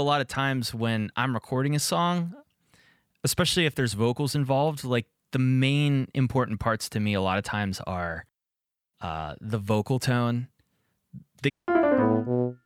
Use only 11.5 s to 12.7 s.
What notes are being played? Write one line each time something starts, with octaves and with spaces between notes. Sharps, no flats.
F4
E4
D4
C4
A2 B3
B2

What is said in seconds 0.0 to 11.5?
lot of times when I'm recording a song, especially if there's vocals involved, like the main important parts to me a lot of times are uh, the vocal tone, the